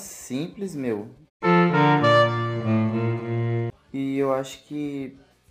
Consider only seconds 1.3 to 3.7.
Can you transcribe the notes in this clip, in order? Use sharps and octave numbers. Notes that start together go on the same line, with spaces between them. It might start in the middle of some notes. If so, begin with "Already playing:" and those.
F3 A4
D3 A#4
A#2 D5
A2
A#2
A#2